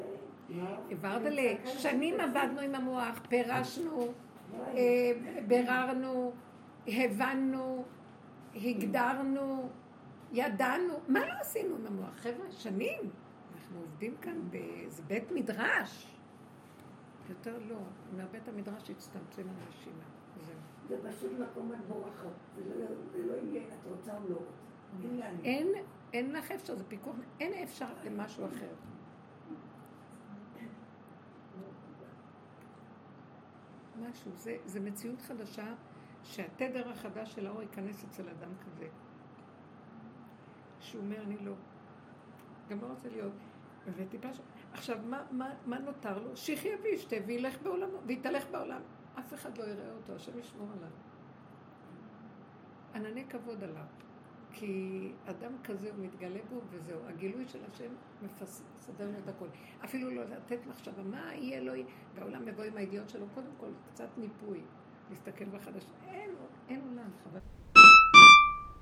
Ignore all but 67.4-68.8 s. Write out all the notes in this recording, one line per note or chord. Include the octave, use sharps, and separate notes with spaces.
E6
D6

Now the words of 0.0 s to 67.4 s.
העברת לי, שנים עבדנו עם המוח, פירשנו, אה, ביררנו, הבנו, הגדרנו, ידענו, מה לא עשינו עם המוח? חבר'ה, שנים. אנחנו עובדים כאן באיזה בית מדרש. יותר לא, מהבית המדרש הצטמצם הנשימה. זה פשוט מקום את בורחת, זה לא יהיה, את רוצה או לא רוצה. אין, אין לך אפשר, זה פיקוח, אין אפשר למשהו אחר. משהו, זה, זה מציאות חדשה שהתדר החדש של האור ייכנס אצל אדם כזה. שהוא אומר, אני לא. גם לא רוצה להיות. וטיפה ש... עכשיו, מה, מה, מה נותר לו? שיחיה וישתה וילך בעולמו, ויתהלך בעולם. אף אחד לא יראה אותו, השם ישמור עליו. ענני כבוד עליו. כי אדם כזה הוא מתגלה בו וזהו, הגילוי של השם מסדר לו את הכל. אפילו לא לתת מחשבה, מה יהיה, לא יהיה, והעולם יבוא עם הידיעות שלו, קודם כל קצת ניפוי, להסתכל בחדש. אין, אין עולם, חבל